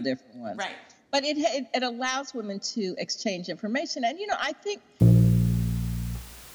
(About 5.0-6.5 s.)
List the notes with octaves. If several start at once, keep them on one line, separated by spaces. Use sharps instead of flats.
A#1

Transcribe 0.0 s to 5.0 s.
different ones. Right. But it, it, it allows women to exchange information. And you know, I think